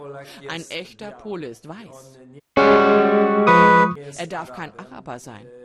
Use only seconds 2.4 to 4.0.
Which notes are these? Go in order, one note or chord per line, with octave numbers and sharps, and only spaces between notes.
G3 G#3 C#4 F#4
F3 B4 C#6 D#6